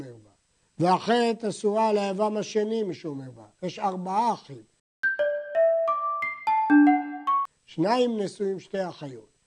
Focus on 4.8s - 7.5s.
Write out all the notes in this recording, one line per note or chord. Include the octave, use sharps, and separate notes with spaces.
G6
D5
E5
D6
C7
A5
D4
F#5
C#6